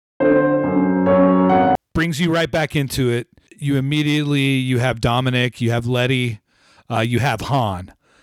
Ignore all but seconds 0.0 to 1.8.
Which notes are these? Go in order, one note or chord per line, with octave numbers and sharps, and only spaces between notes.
D3 C5
F#2
F#2 C#5
G#1 F#5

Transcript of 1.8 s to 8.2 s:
brings you right back into it. You immediately you have Dominic, you have Letty, uh, you have Han,